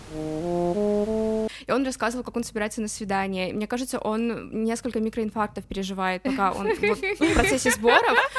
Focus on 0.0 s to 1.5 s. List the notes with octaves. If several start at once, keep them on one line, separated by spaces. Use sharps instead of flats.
D#3
F3
G#3
A3